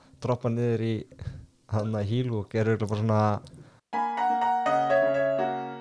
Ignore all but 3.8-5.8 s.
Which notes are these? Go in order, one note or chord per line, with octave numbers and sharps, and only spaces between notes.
A#3 G#5 B5
F#5 A#5
A#3
F#5 A#5
C#3 D#5 F#5
C#5 E5
C#3
C#5 E5
A#3 F#4